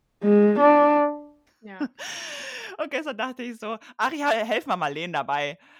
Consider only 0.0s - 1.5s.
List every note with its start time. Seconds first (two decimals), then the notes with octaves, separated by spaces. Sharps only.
0.23 G#3
0.59 D4